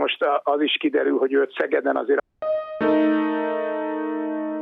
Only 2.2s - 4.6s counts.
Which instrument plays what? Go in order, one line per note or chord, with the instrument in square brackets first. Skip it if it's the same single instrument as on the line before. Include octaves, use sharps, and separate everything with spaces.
[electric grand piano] D#5
A3 D#4 A#4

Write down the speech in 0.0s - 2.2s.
most az is kiderül, hogy őt Szegeden azért